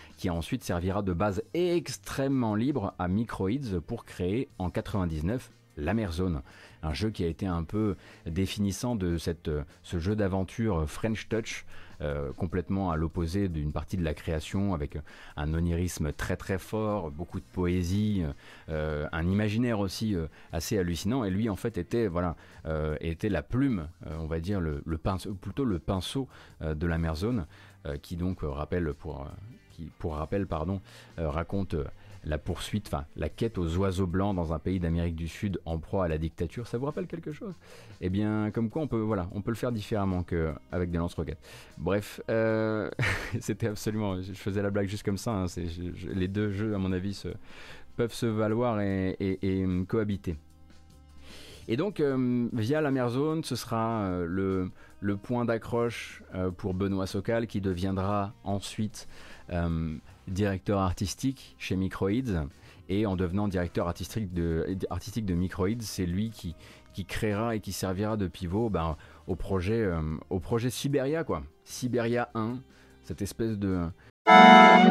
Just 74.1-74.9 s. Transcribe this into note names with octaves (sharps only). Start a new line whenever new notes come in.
F#3 G#3 A#3 E4 A4 F5 F#5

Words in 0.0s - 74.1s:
qui ensuite servira de base extrêmement libre à Microids pour créer en 99 la Zone, un jeu qui a été un peu définissant de cette, euh, ce jeu d'aventure French Touch, euh, complètement à l'opposé d'une partie de la création, avec un onirisme très très fort, beaucoup de poésie, euh, un imaginaire aussi assez hallucinant. Et lui, en fait, était voilà, était la plume, on va dire le, pinceau, plutôt le pinceau de la Zone, qui donc rappelle pour qui, pour rappel, pardon, raconte la poursuite, enfin la quête aux oiseaux blancs dans un pays d'Amérique du Sud en proie à la dictature, ça vous rappelle quelque chose? Eh bien, comme quoi on peut, voilà, on peut le faire différemment qu'avec des lance-roquettes. Bref, euh, c'était absolument, je faisais la blague juste comme ça. Hein, les deux jeux, à mon avis, peuvent se valoir et, hum, cohabiter. Et donc, euh, via la mer zone, ce sera euh, le, le, point d'accroche pour Benoît Socal qui deviendra ensuite directeur artistique chez Microids. Et en devenant directeur artistique de, artistique de Microids, c'est lui qui, créera et qui servira de pivot ben, au, projet, euh, au projet Siberia, quoi. Siberia 1, cette espèce de.